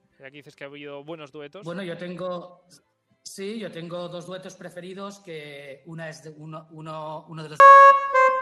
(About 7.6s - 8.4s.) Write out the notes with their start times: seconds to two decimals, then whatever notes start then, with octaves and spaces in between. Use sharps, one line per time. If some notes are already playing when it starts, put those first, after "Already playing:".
Already playing: C#5
8.14 C5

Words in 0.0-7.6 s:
Ya que dices que ha habido buenos duetos. Bueno, yo tengo. Sí, yo tengo dos duetos preferidos, que una es de- uno, uno, uno de los